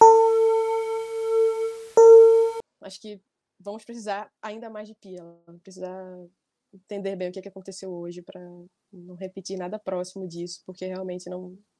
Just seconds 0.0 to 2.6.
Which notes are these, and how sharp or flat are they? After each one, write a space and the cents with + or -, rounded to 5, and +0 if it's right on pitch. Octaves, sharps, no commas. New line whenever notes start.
A4 +35
A#4 -45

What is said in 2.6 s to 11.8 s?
acho que vamos precisar ainda mais de pia, precisar entender bem o que, é que aconteceu hoje para não repetir nada próximo disso, porque realmente não,